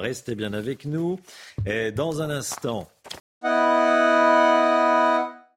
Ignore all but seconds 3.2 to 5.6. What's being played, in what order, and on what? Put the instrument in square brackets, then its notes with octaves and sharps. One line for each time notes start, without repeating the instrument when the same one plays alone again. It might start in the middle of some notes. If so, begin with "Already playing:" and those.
[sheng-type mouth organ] B3 E4 D#5 F#5